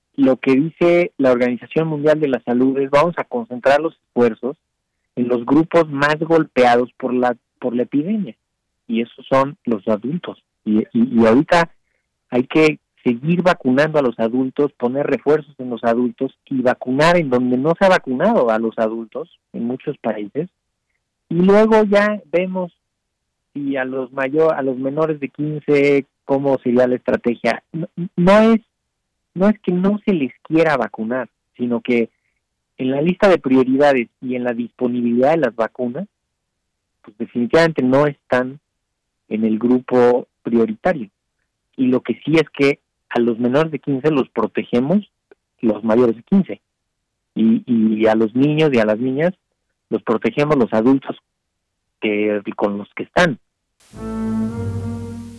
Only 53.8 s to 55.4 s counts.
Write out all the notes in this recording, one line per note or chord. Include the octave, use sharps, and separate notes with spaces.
A1 A2 A3
A1 G2 A#3
A#3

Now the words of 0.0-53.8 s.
lo que dice la Organización Mundial de la Salud es vamos a concentrar los esfuerzos en los grupos más golpeados por la por la epidemia. Y esos son los adultos. Y, y, ahorita hay que seguir vacunando a los adultos, poner refuerzos en los adultos y vacunar en donde no se ha vacunado a los adultos en muchos países. Y luego ya vemos si a los mayor a los menores de 15 cómo sería la estrategia. No es no es que no se les quiera vacunar sino que en la lista de prioridades y en la disponibilidad de las vacunas pues definitivamente no están en el grupo prioritario y lo que sí es que a los menores de 15 los protegemos los mayores de 15 y, y a los niños y a las niñas los protegemos los adultos que con los que están